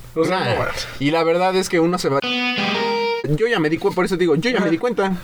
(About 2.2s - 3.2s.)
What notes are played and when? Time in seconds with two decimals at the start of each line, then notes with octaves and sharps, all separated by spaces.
2.24 B3
2.58 G#3 G4
2.74 A#4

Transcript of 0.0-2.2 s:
O sea, Nah. no más. y la verdad es que uno se va.